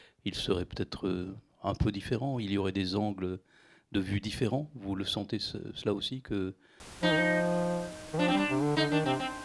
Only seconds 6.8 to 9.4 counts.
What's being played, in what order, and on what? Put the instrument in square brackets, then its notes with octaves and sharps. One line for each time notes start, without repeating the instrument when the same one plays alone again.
[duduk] F3 [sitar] D#4
[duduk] D#3
F3
D#3
[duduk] F3 [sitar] D4
[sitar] C4
[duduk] G3 [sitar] D4
[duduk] C3
D3
[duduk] D3 [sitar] D#4
[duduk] D#3 [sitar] D4
[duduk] C3 [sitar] C4
[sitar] C4